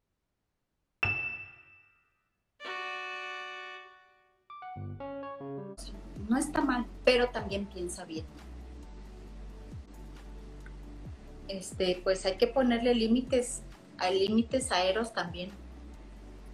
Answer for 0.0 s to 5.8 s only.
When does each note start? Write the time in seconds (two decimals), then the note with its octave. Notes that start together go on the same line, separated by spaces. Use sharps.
1.03 E7
2.60 F#4 D5
4.50 D6
4.62 F#5
4.76 G1
5.00 C#4
5.23 C#5
5.41 C#3
5.58 G3